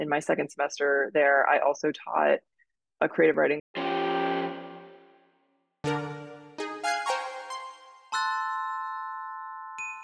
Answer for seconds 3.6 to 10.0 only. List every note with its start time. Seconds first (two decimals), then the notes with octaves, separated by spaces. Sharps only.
3.77 F3 C#4 G4
5.84 D3 D4 A#4
6.58 D#4 G#4
6.84 F5 G#5 F6 F#6 G#6 C7
7.06 C5 G5 G#5 A#5 C#6
7.50 C6
8.12 A5 C6 E6 F#6 A6
9.78 D#7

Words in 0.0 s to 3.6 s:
in my second semester there, I also taught a creative writing